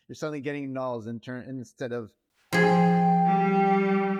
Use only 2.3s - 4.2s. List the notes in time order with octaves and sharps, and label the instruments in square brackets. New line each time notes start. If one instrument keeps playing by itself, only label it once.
[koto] F3 G#4 [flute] G5
[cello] G3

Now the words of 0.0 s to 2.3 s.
You're suddenly getting nulls in turn instead of